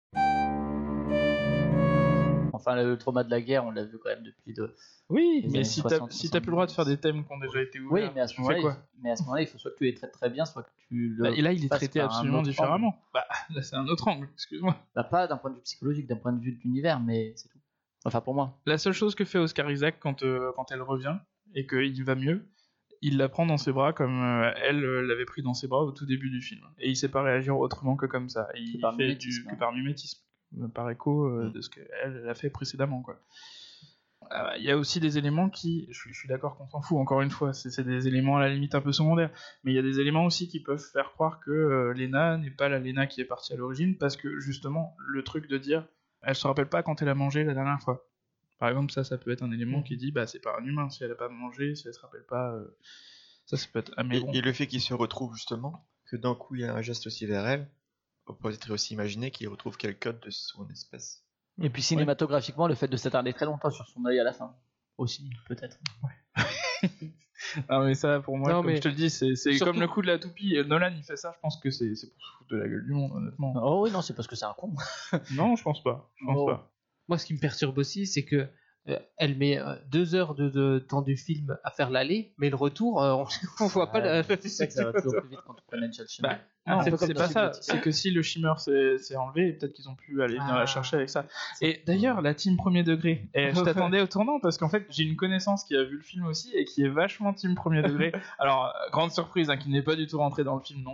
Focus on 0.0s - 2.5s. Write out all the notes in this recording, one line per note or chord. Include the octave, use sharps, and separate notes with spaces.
D2 D3 G5
D5
D2 C#3 E3
C#5